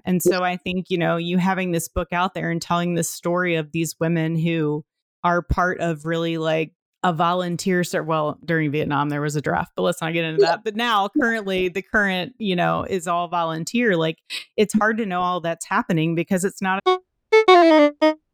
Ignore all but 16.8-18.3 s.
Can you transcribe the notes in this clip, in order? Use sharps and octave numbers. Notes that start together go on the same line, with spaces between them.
F#4
A4
F#4
F4
E4
D#4
D4
D#4